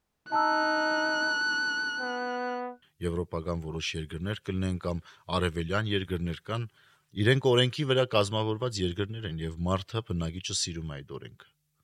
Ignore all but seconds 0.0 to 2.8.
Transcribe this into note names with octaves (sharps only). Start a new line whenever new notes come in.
D#4 A5 A#5 E6 F#6
B3